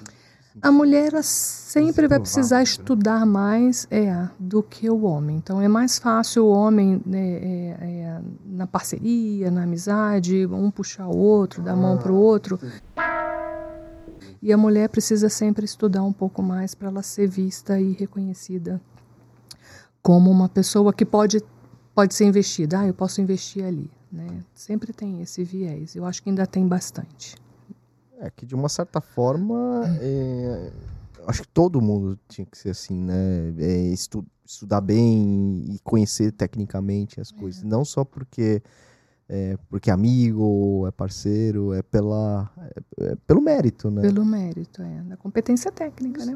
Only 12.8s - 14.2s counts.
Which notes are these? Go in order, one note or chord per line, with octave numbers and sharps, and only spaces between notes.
D#4 E4 F5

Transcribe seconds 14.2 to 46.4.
E a mulher precisa sempre estudar um pouco mais para ela ser vista e reconhecida como uma pessoa que pode, pode ser investida. Ah, eu posso investir ali. Né? Sempre tem esse viés. Eu acho que ainda tem bastante. É que de uma certa forma, é, acho que todo mundo tinha que ser assim, né? É, estu, estudar bem e conhecer tecnicamente as coisas, é. não só porque é, porque é amigo, é parceiro, é pela é, é pelo mérito, né? Pelo mérito, é, da competência técnica, né?